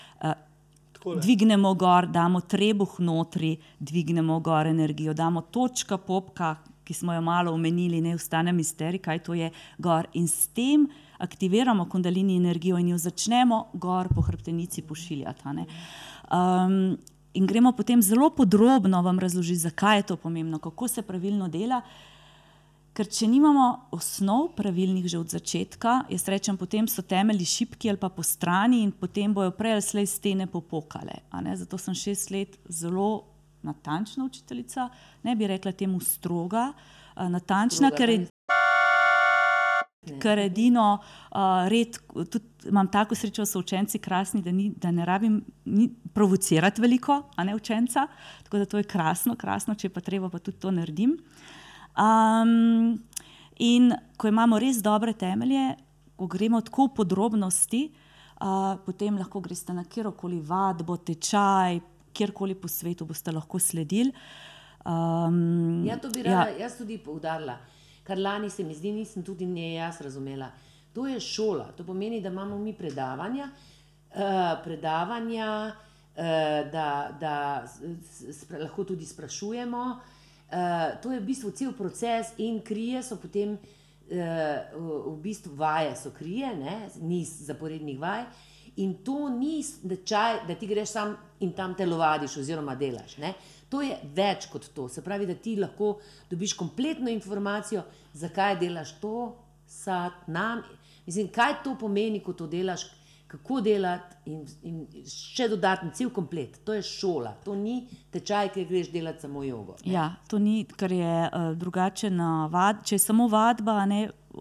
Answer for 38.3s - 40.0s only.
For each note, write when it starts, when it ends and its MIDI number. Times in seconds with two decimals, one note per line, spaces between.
38.49 39.80 74
38.49 39.80 77
38.49 39.80 78
38.49 39.80 85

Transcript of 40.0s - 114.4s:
ker edino uh, red, tudi imam tako srečo, so učenci krasni, da, ni, da ne rabim ni, provocirati veliko, a ne učenca. Tako da to je krasno, krasno, če pa treba, pa tudi to naredim. Um, in ko imamo res dobre temelje, ko gremo tako v podrobnosti, uh, potem lahko greste na kjerkoli vadbo, tečaj, kjerkoli po svetu boste lahko sledili. Um, Ja, to bi rada ja. jaz tudi poudarila. Kar lani se mi zdi, nisem tudi ne jaz razumela. To je šola, to pomeni, da imamo mi predavanja, uh, predavanja uh, da, da spra, lahko tudi sprašujemo. Uh, to je v bistvu cel proces, in krije so potem, uh, v, bistvu vaje so krije, ne, niz zaporednih vaj. In to ni tečaj, da ti greš sam in tam telovadiš oziroma delaš. Ne? To je več kot to. Se pravi, da ti lahko dobiš kompletno informacijo, zakaj delaš to, sad, nam. Mislim, kaj to pomeni, ko to delaš, kako delati in, in še dodatni cel komplet. To je šola, to ni tečaj, ker greš delati samo jogo. ne. Ja, to ni, ker je uh, drugače na vad, če je samo vadba, ne,